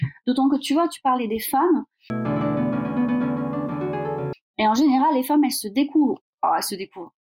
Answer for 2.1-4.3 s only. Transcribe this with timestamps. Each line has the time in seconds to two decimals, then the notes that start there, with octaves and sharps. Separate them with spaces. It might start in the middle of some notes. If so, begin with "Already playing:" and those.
Already playing: B2 A3 E4
2.25 E2 D3 D4
2.36 D4 E4
2.57 B3
2.72 E2 D3 C#4
2.85 C#4
2.96 B3
3.08 B3
3.20 E2 D3 C#4
3.37 C#4
3.53 D4
3.68 E2 D3 D4
3.81 F#4
3.93 G#4
4.05 A4
4.18 C#3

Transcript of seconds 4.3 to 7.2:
et en général, les femmes, elles se découvrent oh, se.